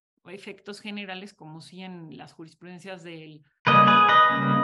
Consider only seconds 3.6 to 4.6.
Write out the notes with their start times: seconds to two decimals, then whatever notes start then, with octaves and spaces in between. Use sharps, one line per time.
3.67 C#3 G3 A#3 C#4 B4 D#5
3.87 G#4 B4
4.09 B4 D#5
4.30 C#3 G3 A#3 C#4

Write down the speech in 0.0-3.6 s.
efectos generales como si en las jurisprudencias del,